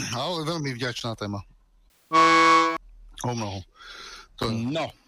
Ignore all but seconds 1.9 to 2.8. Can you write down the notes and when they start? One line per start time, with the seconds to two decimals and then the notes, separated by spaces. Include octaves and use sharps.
2.14 E3 C#6